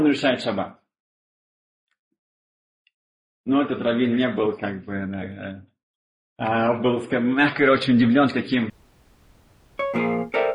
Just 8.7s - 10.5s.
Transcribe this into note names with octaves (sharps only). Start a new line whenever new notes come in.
C#5
A#2 F3 A#3 F4 G#4
A4 A#4 C5 D5 E5 G5